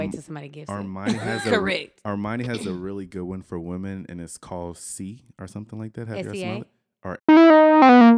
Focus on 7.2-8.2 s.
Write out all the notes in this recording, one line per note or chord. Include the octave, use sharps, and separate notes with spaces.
D#4
E4
D#4
C4
B3
A#3